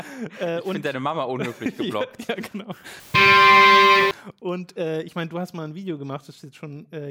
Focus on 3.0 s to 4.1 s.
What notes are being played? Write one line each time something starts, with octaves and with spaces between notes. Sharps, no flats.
G3 C6